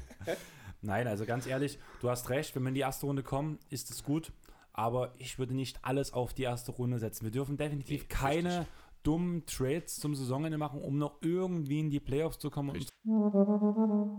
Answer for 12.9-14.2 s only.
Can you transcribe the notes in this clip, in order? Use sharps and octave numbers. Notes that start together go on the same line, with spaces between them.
A3
G#3
G3
G#3
G#3
A3
G#3